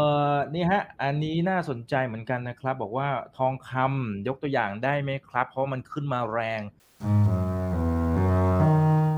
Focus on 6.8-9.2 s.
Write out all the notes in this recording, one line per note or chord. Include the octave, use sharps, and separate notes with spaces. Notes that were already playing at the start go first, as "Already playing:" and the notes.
G#2
F#2
E2
F#2
D#3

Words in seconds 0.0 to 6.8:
อ นี่ฮะ อันนี้น่าสนใจเหมือนกันนะครับ บอกว่าทองคำยกตัวอย่างได้ไหมครับ เพราะมันขึ้นมาแรง